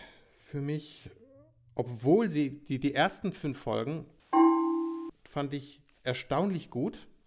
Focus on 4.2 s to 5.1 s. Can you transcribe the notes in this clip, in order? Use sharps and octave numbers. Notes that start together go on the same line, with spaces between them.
D4 E4 G5 C6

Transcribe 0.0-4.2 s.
für mich, obwohl sie die, die ersten fünf Folgen